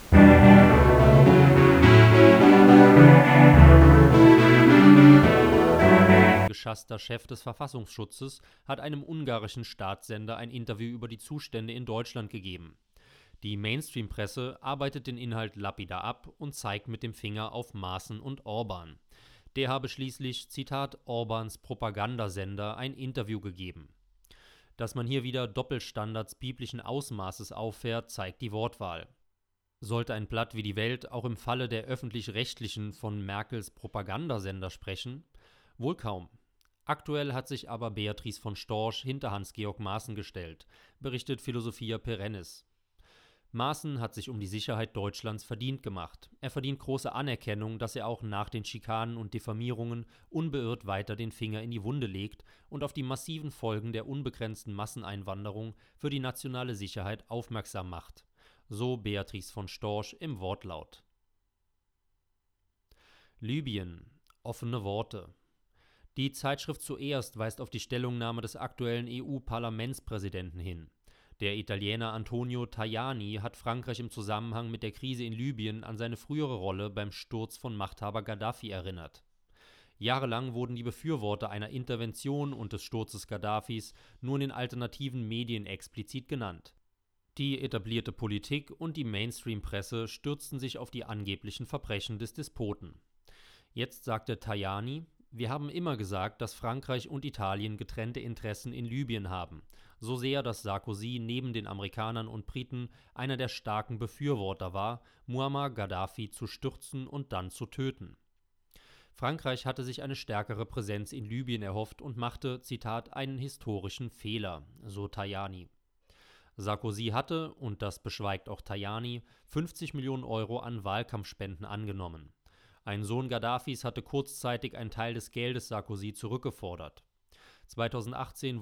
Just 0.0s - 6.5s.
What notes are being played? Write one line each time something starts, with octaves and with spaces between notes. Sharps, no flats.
E2 B2 G3 D4
E2 B2 G3 D4
C#2 B2 A3
C#2 B2 A3
E2 C#3 F#3
E2 C#3 F#3
A2 F#3 C#4 E4
A2 F#3 C#4 E4
B2 G3 B3 D4
B2 G3 B3 D4
C#3 E3 B3 D4
C#3 E3 B3 D4
D2 C#3 E3 A3
D2 C#3 E3 A3
B2 A3 E4
B2 A3 E4
C#3 G3 D4
C#3 G3 D4
E2 B2 A3
E2 B2 A3
G2 F#3 A3 E4
G2 F#3 A3 E4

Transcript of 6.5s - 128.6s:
geschasster Chef des Verfassungsschutzes, hat einem ungarischen Staatssender ein Interview über die Zustände in Deutschland gegeben. Die Mainstream-Presse arbeitet den Inhalt lapidar ab und zeigt mit dem Finger auf Maaßen und Orban. Der habe schließlich, Zitat, Orbans Propagandasender ein Interview gegeben. Dass man hier wieder Doppelstandards biblischen Ausmaßes auffährt, zeigt die Wortwahl. Sollte ein Blatt wie die Welt auch im Falle der öffentlich-rechtlichen von Merkels Propagandasender sprechen? Wohl kaum. Aktuell hat sich aber Beatrice von Storch hinter Hans-Georg Maaßen gestellt, berichtet Philosophia Perennis. Maaßen hat sich um die Sicherheit Deutschlands verdient gemacht. Er verdient große Anerkennung, dass er auch nach den Schikanen und Diffamierungen unbeirrt weiter den Finger in die Wunde legt und auf die massiven Folgen der unbegrenzten Masseneinwanderung für die nationale Sicherheit aufmerksam macht. So Beatrice von Storch im Wortlaut. Libyen. Offene Worte. Die Zeitschrift zuerst weist auf die Stellungnahme des aktuellen EU-Parlamentspräsidenten hin. Der Italiener Antonio Tajani hat Frankreich im Zusammenhang mit der Krise in Libyen an seine frühere Rolle beim Sturz von Machthaber Gaddafi erinnert. Jahrelang wurden die Befürworter einer Intervention und des Sturzes Gaddafis nur in den alternativen Medien explizit genannt. Die etablierte Politik und die Mainstream-Presse stürzten sich auf die angeblichen Verbrechen des Despoten. Jetzt sagte Tajani, wir haben immer gesagt, dass Frankreich und Italien getrennte Interessen in Libyen haben, so sehr, dass Sarkozy neben den Amerikanern und Briten einer der starken Befürworter war, Muammar Gaddafi zu stürzen und dann zu töten. Frankreich hatte sich eine stärkere Präsenz in Libyen erhofft und machte, Zitat, einen historischen Fehler, so Tajani. Sarkozy hatte, und das beschweigt auch Tajani, 50 Millionen Euro an Wahlkampfspenden angenommen. Ein Sohn Gaddafis hatte kurzzeitig einen Teil des Geldes Sarkozy zurückgefordert. 2018